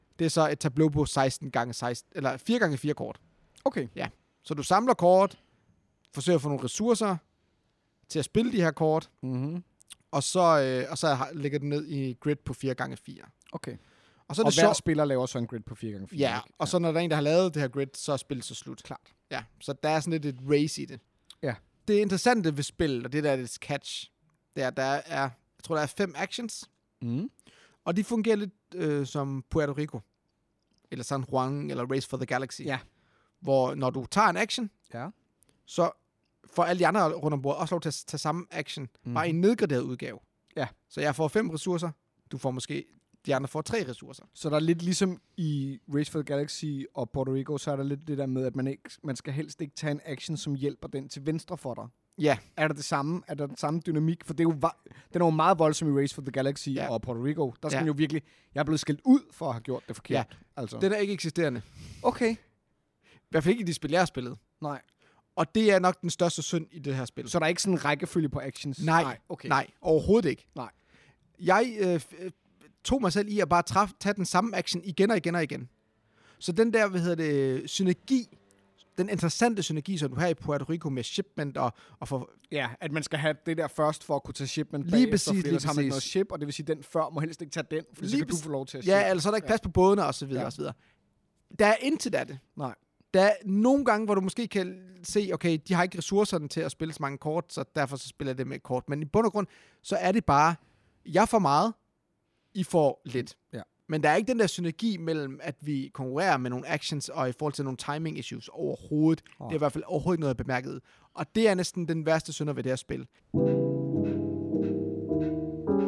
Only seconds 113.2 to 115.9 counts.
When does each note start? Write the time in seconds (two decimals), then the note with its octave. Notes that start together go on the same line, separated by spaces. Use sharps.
113.34 C#3 E3 G3 B3 G4
113.92 G2 E3 G#3
114.51 G#2 E3 G3 A#3
115.09 D#2 D#3 A#3 E4
115.67 G3 C#4 G#4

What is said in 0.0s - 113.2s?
det er så et tableau på 16 gange 16, eller 4 gange 4 kort. Okay. Så du samler kort, forsøger at få nogle ressourcer til at spille de her kort, Mm-hmm. og så, øh, og så lægger den ned i grid på 4 gange 4 Okay. Og så er og det hver sjovt. spiller laver så en grid på 4x4. Ja, ikke? og så når der er en, der har lavet det her grid, så er spillet så slut. Klart. Ja, så der er sådan lidt et race i det. Ja. Det interessante ved spillet, og det der er det catch, det er, der er, jeg tror, der er fem actions, Mm. og de fungerer lidt øh, som Puerto Rico, eller San Juan, eller Race for the Galaxy. Ja. Hvor når du tager en action, Ja. så får alle de andre rundt om bordet også lov til at tage samme action, mm. bare i en nedgraderet udgave. Ja. Så jeg får fem ressourcer, du får måske de andre får tre ressourcer. Så der er lidt ligesom i Race for the Galaxy og Puerto Rico, så er der lidt det der med, at man, ikke, man skal helst ikke tage en action, som hjælper den til venstre for dig. Ja, Er der det samme? Er der den samme dynamik? For det er jo, den er jo meget voldsom i Race for the Galaxy Ja. og Puerto Rico. Der skal Ja. jo virkelig... Jeg er blevet skældt ud for at have gjort det forkert. Ja. Altså. den er ikke eksisterende. Okay. I hvert fald ikke i de spil, jeg har spillet. Nej. Og det er nok den største synd i det her spil. Så der er ikke sådan en rækkefølge på actions? nej, Nej, okay. nej, overhovedet ikke. Nej. Jeg øh, øh, tog mig selv i at bare træffe, tage den samme action igen og igen og igen. Så den der, hvad hedder det, synergi, den interessante synergi, som du har i Puerto Rico med shipment og, og for, Ja, at man skal have det der først for at kunne tage shipment Lige bagefter, præcis, fordi lige ellers har man noget ship, og det vil sige, at den før må helst ikke tage den, for så kan du få lov til at ja, ship. altså så er der ikke plads på bådene og så videre Ja. og så videre. Der er intet af det. Nej. Der er nogle gange, hvor du måske kan se, okay, de har ikke ressourcerne til at spille så mange kort, så derfor så spiller det med et kort. Men i bund og grund, så er det bare, jeg får meget, I får lidt. Ja. Men der er ikke den der synergi mellem, at vi konkurrerer med nogle actions, og i forhold til nogle timing issues overhovedet. Oh. Det er i hvert fald overhovedet ikke noget, jeg bemærket. Og det er næsten den værste synder ved det her spil.